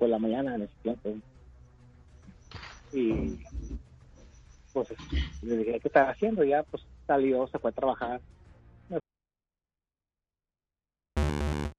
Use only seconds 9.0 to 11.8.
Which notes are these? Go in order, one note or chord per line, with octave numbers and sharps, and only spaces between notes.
D2